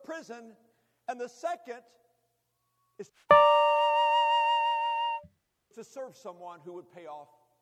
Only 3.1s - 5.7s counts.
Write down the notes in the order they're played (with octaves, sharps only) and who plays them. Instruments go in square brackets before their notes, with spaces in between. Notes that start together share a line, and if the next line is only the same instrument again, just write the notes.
[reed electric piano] D5 [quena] A#5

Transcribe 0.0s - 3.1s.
prison, and the second is